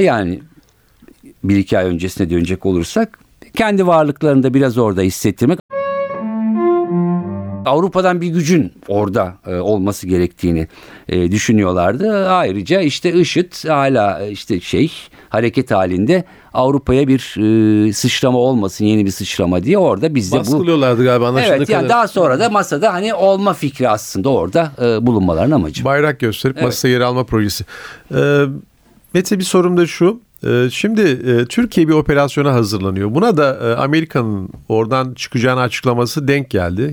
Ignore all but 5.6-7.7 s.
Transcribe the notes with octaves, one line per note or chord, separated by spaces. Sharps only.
C#5
A3
F4
F3
G2